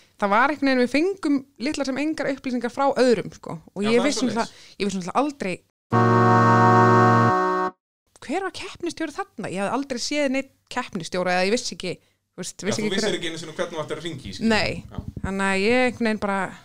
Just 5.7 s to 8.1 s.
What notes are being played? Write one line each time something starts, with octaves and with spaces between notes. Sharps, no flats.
A#2 F#3 D#4 F#4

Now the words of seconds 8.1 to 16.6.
hver var keppnistjóri þarna, ég hafði aldrei séð neitt keppnistjóra eða ég vissi ekki þú veist, Já, þú vissir hver ekki einu sinni hvernig þú ættir að ringi Nei, Já. þannig að ég einhvern veginn bara